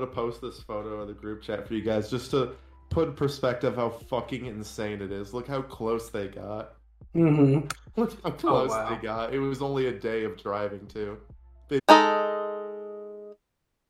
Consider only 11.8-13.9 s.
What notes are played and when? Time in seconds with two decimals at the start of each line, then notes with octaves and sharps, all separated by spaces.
11.89 G#3 D#4 A4 D#5